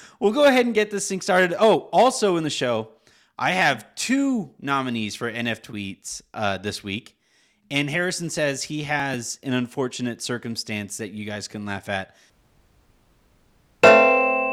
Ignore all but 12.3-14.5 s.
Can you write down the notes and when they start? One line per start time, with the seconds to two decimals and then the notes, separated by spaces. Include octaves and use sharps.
13.83 A3 C4 B4 C#5 E5 F5 E7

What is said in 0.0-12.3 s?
we'll go ahead and get this thing started. Oh, also in the show, I have two nominees for NF tweets uh, this week, And Harrison says he has an unfortunate circumstance that you guys can laugh at